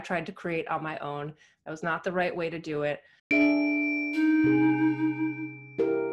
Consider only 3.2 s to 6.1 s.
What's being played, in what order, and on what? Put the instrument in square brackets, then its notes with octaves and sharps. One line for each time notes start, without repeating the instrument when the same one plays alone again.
[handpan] D4 G#4 E5 [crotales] D7
[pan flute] D#4
[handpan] C3 G#4
E4 G4 A#4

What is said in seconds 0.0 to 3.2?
tried to create on my own. That was not the right way to do it.